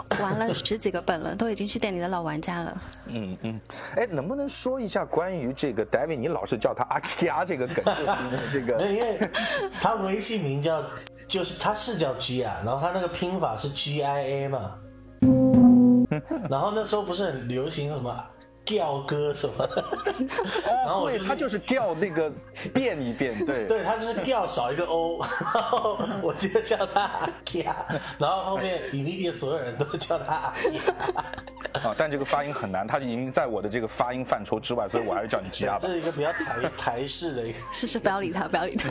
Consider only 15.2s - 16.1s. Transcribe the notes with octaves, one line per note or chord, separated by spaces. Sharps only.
C3 G#3 C4
B3